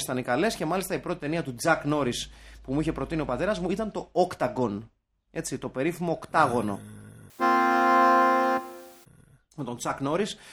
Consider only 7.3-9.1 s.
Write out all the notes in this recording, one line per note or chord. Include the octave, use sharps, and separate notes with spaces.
A#3 C4 F4 C5